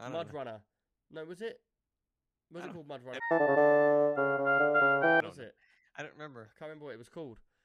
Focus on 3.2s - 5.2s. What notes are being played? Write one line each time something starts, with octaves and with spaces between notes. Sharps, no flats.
A#5
E3 A5
D3
C#3
D3
C#3 F5
C#3
F5
D3
F5
C#3
E3 G5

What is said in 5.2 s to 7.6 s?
Was know. it? I don't remember. I can't remember what it was called,